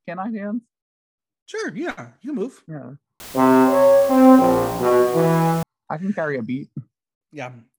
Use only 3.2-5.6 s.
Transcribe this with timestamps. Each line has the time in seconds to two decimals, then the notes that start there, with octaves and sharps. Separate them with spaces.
3.35 C3
3.68 C#5
4.08 C4
4.39 A#1
4.79 B2
5.14 E3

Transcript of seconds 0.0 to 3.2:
Can I dance? Sure, yeah, you move. Yeah,